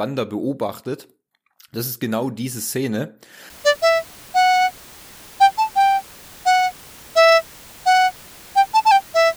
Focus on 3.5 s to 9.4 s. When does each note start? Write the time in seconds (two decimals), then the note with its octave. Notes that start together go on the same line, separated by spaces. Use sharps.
3.65 D5
3.82 E5
4.34 F#5
5.40 G5
5.58 A5
5.76 G5
6.46 F#5
7.16 E5
7.86 F#5
8.56 G5
8.74 A5
8.85 A5
8.91 G5
9.14 E5